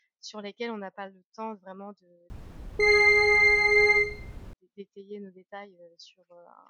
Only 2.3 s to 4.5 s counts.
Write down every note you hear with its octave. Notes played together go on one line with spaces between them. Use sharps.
G#4 C7